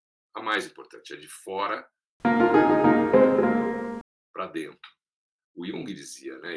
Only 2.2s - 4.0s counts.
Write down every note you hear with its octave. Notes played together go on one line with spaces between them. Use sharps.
A#3
F4 A#4
D#4 G#4
D#4 G#4
A#3 D#4
G#3 C4
G#3
A#3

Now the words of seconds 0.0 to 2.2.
A mais importante é de fora